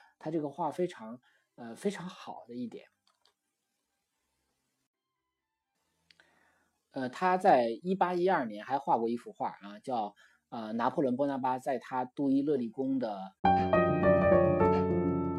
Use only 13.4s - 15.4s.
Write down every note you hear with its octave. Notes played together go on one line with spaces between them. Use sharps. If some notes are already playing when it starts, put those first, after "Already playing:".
F#2 G5
F#2
F3 D#5
D3
F#2 D5
F#2 D5
F3 C#5
D3
F#2 A4
F#2
F3
C#3